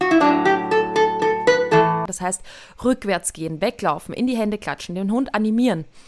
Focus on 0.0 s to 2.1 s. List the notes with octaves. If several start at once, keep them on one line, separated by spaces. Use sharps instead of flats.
F#4
E4
A2 F#3 D4
G4
A4
A4
A4
B4
A2 E3 A4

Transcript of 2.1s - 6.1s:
Das heißt, rückwärts gehen, weglaufen, in die Hände klatschen, den Hund animieren.